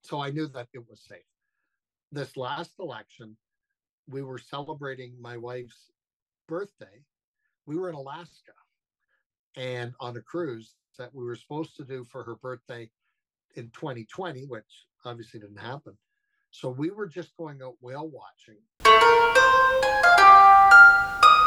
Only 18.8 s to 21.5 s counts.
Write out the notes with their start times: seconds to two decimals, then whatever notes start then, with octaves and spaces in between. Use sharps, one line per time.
18.85 A3
19.01 A#4
19.35 C5
19.83 G#5
20.03 F5
20.18 G4
20.71 F6
21.23 D#6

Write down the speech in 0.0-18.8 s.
So I knew that it was safe. This last election, we were celebrating my wife's birthday. We were in Alaska and on a cruise that we were supposed to do for her birthday in 2020, which obviously didn't happen. So we were just going out whale watching.